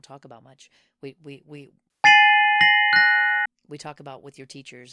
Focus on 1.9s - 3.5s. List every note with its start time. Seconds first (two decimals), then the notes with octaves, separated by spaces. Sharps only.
2.04 G#5 A6 C7 D#7 F#7
2.61 A#6 C7 F#7
2.93 F#6 A#6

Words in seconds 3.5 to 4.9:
we talk about with your teachers